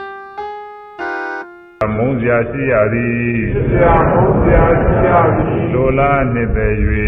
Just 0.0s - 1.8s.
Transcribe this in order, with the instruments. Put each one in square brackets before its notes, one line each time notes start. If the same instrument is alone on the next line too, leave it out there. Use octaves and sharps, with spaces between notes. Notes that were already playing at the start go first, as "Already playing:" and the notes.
Already playing: [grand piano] G4
G#4
[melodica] D#4 G4 B4 [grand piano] F4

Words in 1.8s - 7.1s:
မုန်းเสียရှိရသည်ဖြစ်เสียမုန်းเสียရှိရသည်ဒုလားနှစ်သက်၍